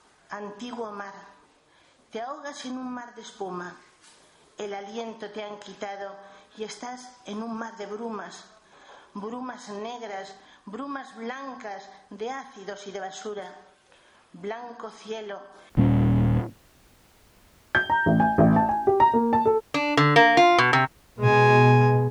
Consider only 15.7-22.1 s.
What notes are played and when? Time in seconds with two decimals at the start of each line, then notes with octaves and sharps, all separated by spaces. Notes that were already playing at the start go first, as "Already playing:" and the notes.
15.77 D#1 A#2 G3 C#4
17.75 G6
17.90 A#5
18.06 A1
18.20 G#5
18.38 A1
18.56 A5
18.69 G#5
18.87 G4
19.00 A#5
19.13 A#3
19.33 A5
19.46 A4
19.74 D4
19.97 D3
20.16 A#3
20.37 F4
20.58 B2
20.73 C3
21.20 B2 G#3 G#5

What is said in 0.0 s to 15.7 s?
antiguo mar, te ahogas en un mar de espuma, el aliento te han quitado y estás en un mar de brumas, brumas negras, brumas blancas de ácidos y de basura, blanco cielo,